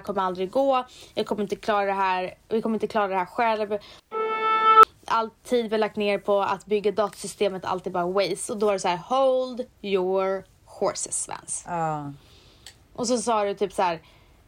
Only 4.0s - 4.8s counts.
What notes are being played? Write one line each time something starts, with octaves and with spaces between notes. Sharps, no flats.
A4